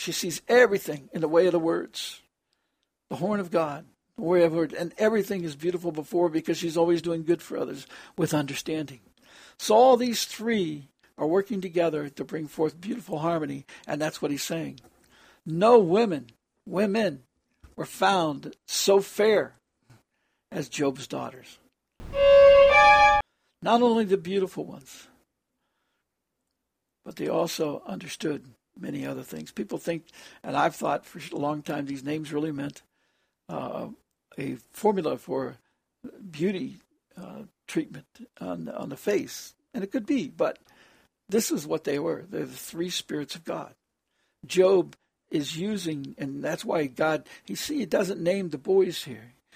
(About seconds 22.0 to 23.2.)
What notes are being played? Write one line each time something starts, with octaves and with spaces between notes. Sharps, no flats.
C5 C#5
D5 G#5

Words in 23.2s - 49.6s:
Not only the beautiful ones, but they also understood many other things. People think, and I've thought for a long time, these names really meant uh, a formula for beauty uh, treatment on on the face, and it could be, but this is what they were. They're the three spirits of God. Job is using, and that's why God. He see, he doesn't name the boys here.